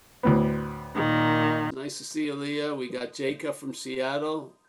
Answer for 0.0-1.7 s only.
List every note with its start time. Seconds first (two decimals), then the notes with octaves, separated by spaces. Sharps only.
0.23 D2 A2 B3
0.94 A#2 D#3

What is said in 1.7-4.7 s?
Nice to see you, Leah. We got Jacob from Seattle.